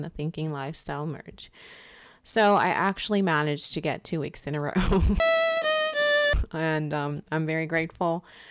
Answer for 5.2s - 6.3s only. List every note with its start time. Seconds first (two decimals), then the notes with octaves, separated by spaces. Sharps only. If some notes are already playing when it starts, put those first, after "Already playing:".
Already playing: E5
5.63 D#5
5.95 D5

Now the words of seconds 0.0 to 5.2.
a thinking lifestyle merge. So, I actually managed to get two weeks in a row,